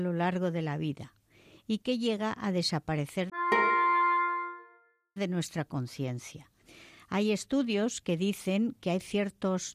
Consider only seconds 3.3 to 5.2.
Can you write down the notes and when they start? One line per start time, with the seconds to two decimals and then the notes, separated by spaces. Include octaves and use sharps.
3.33 F4
3.52 A#4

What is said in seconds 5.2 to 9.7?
de nuestra conciencia. Hay estudios que dicen que hay ciertos